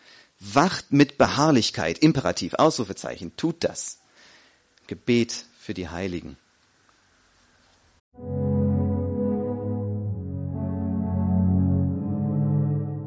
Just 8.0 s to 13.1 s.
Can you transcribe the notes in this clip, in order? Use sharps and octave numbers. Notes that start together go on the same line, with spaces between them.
F#2 C#3 G#3 B3
G#2 G#3 B3
F#2 C#3
F#3 A3
F#2 C#3 F#3 A3
C#3
G#2 D3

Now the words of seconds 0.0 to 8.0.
Wacht mit Beharrlichkeit, Imperativ, Ausrufezeichen, tut das. Gebet für die Heiligen.